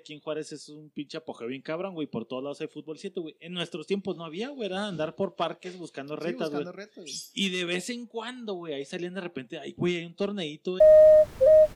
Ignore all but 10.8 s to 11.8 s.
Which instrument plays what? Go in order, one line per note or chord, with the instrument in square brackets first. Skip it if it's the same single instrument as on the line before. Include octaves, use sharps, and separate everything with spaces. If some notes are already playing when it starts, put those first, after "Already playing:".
Already playing: [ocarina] D#5
C5
D#5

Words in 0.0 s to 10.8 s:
Aquí en Juárez es un pinche apogeo bien cabrón, güey. Por todos lados hay fútbol 7, güey. En nuestros tiempos no había, güey. Era andar por parques buscando Sí, retas, güey. buscando güey. Y de vez en cuando, güey, ahí salían de repente, ay, güey, hay un torneito